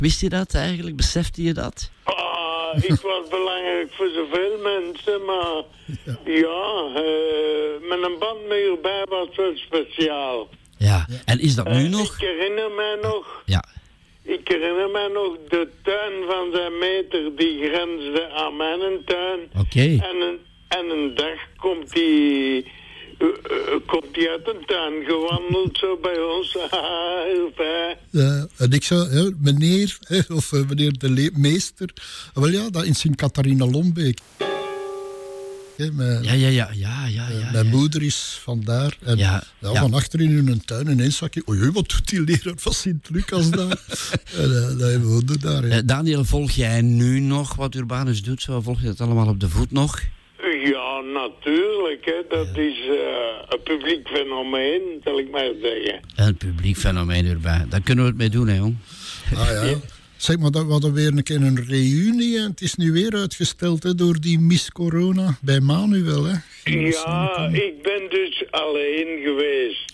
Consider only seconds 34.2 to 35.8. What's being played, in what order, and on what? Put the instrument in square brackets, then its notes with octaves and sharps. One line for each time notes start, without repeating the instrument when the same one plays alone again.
[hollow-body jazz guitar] G4 G#4 C#5 D5